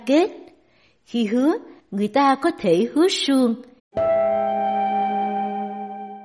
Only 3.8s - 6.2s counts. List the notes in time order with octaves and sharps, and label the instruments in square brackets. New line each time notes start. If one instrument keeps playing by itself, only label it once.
[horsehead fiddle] G#3 G5 [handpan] E5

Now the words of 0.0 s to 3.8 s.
kết. Khi hứa, người ta có thể hứa suông,